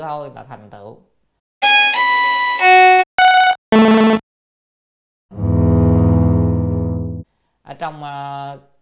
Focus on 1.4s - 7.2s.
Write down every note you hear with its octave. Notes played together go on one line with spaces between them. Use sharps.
G#5
B5
F#4
F#5
A3
E2 G#2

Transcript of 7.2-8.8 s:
ở trong uh,